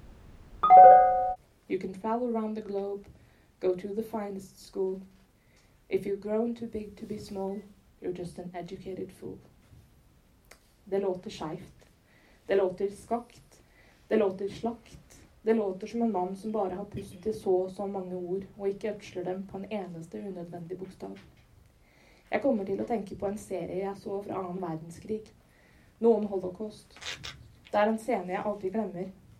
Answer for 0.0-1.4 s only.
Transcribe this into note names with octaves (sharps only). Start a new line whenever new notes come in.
D#6
F#5
C#5
C5
D5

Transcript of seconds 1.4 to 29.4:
You can travel round the globe, go to the finest school, If you've grown too big to be small, you're just an educated fool. Det låter skeivt. Det låter skakt. Det låter slakt. Det låter som en mann som bare har pustet til så og så mange ord, og ikke ødsler dem på en eneste unødvendig bokstav. Jeg kommer til å tenke på en serie jeg så fra annen verdenskrig. Noe om holocaust. Det er en scene jeg aldri glemmer.